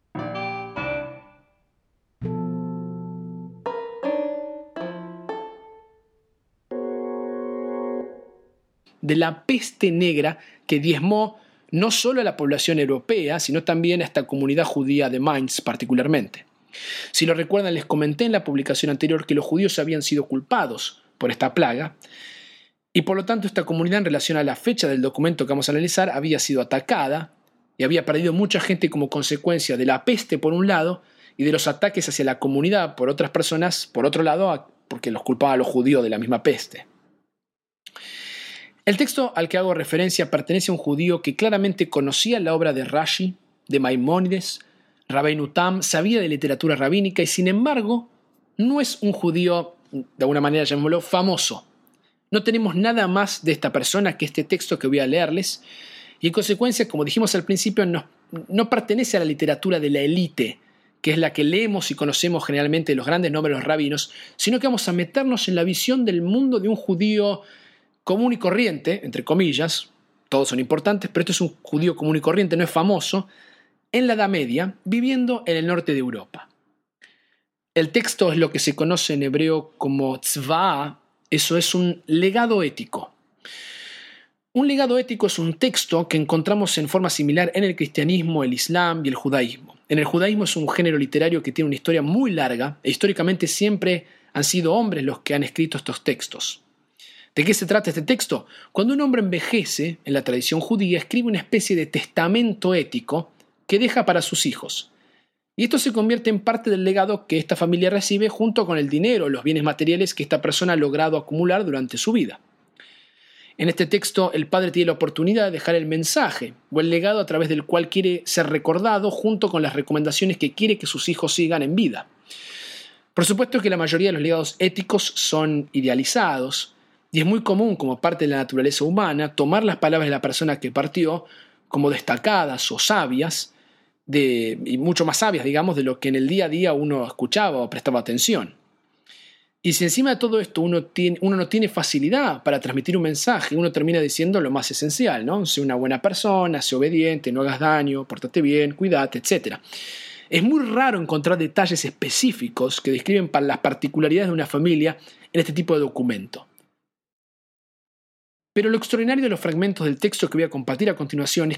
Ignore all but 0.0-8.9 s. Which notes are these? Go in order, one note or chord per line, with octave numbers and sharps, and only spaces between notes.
A#1 A#2 D5
G4
C2 D4 B5
B2 F3 A4
A#4 B4
D4 D#4 C#5
F3 E4
A4
B3 F#4 G#4 A#4 C5 C#5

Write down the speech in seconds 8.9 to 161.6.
de la peste negra que diezmó no solo a la población europea, sino también a esta comunidad judía de Mainz particularmente. Si lo recuerdan, les comenté en la publicación anterior que los judíos habían sido culpados por esta plaga, Y por lo tanto esta comunidad en relación a la fecha del documento que vamos a analizar había sido atacada y había perdido mucha gente como consecuencia de la peste por un lado y de los ataques hacia la comunidad por otras personas por otro lado porque los culpaba a los judíos de la misma peste. El texto al que hago referencia pertenece a un judío que claramente conocía la obra de Rashi, de Maimónides, Rabbeinu Tam, sabía de literatura rabínica y sin embargo no es un judío, de alguna manera llamémoslo, famoso. No tenemos nada más de esta persona que este texto que voy a leerles y en consecuencia, como dijimos al principio, no, no pertenece a la literatura de la élite, que es la que leemos y conocemos generalmente los grandes nombres de rabinos, sino que vamos a meternos en la visión del mundo de un judío común y corriente, entre comillas, todos son importantes, pero esto es un judío común y corriente, no es famoso, en la Edad Media, viviendo en el norte de Europa. El texto es lo que se conoce en hebreo como tzva, eso es un legado ético. Un legado ético es un texto que encontramos en forma similar en el cristianismo, el islam y el judaísmo. En el judaísmo es un género literario que tiene una historia muy larga e históricamente siempre han sido hombres los que han escrito estos textos. ¿De qué se trata este texto? Cuando un hombre envejece, en la tradición judía, escribe una especie de testamento ético que deja para sus hijos. Y esto se convierte en parte del legado que esta familia recibe junto con el dinero, los bienes materiales que esta persona ha logrado acumular durante su vida. En este texto el padre tiene la oportunidad de dejar el mensaje o el legado a través del cual quiere ser recordado junto con las recomendaciones que quiere que sus hijos sigan en vida. Por supuesto que la mayoría de los legados éticos son idealizados y es muy común como parte de la naturaleza humana tomar las palabras de la persona que partió como destacadas o sabias y mucho más sabias, digamos, de lo que en el día a día uno escuchaba o prestaba atención. Y si encima de todo esto uno, tiene, uno no tiene facilidad para transmitir un mensaje, uno termina diciendo lo más esencial, ¿no? Sé una buena persona, sé obediente, no hagas daño, pórtate bien, cuídate, etc. Es muy raro encontrar detalles específicos que describen las particularidades de una familia en este tipo de documento. Pero lo extraordinario de los fragmentos del texto que voy a compartir a continuación es